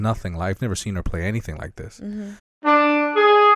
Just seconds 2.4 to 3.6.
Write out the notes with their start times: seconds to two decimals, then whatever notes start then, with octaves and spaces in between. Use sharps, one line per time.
2.65 D4
3.15 G#4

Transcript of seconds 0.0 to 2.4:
nothing like I've never seen her play anything like this. mm-hmm.